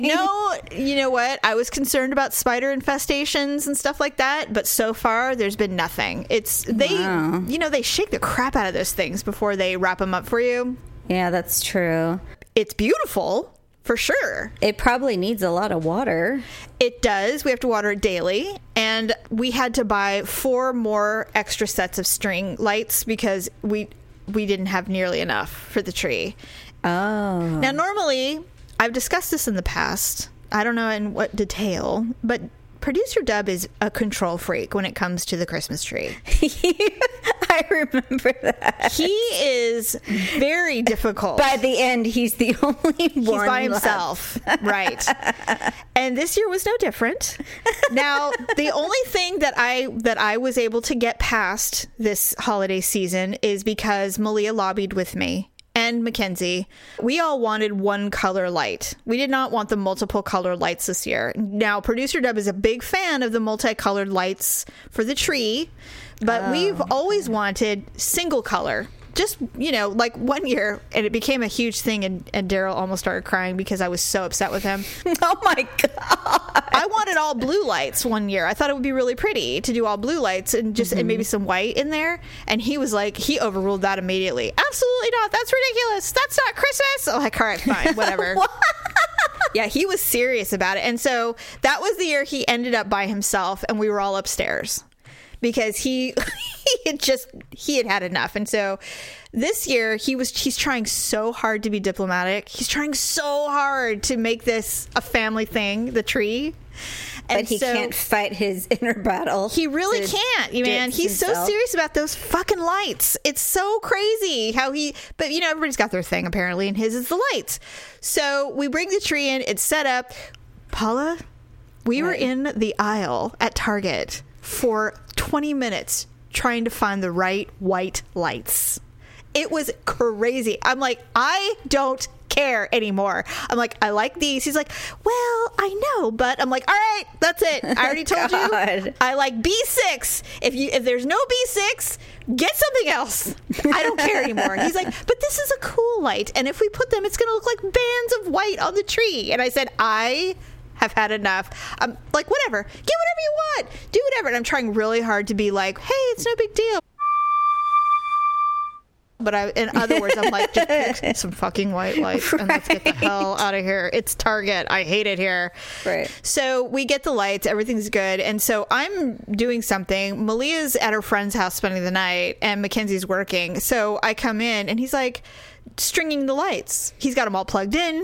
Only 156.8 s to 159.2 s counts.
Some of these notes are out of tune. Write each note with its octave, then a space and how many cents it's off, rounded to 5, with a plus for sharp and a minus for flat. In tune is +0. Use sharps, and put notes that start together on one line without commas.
D6 +5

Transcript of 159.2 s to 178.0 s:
But I, in other words, I'm like, just pick some fucking white lights and let's get the hell out of here. It's Target. I hate it here. Right. So we get the lights, everything's good. And so I'm doing something. Malia's at her friend's house spending the night, and Mackenzie's working. So I come in, and he's like, stringing the lights. He's got them all plugged in.